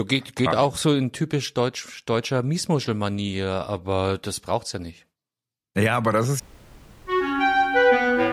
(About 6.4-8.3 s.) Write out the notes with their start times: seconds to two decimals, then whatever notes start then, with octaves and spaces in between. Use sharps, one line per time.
7.08 F#4
7.21 C#4
7.39 G5
7.74 B4
7.91 B3
8.17 A2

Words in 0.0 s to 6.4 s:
geht, geht Ah. auch so in typisch deutsch, deutscher Miesmuschelmanier, aber das braucht's ja nicht. Ja, aber das ist